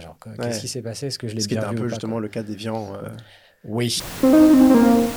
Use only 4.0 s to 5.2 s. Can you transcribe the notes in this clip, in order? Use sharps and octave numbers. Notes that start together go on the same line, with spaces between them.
C4
D#4
D#4
C4
C4
A#3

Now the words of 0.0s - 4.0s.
Genre, qu'est-ce qui s'est passé? Est-ce que je l'ai bien vu un peu justement le cas d'Evian euh, oui.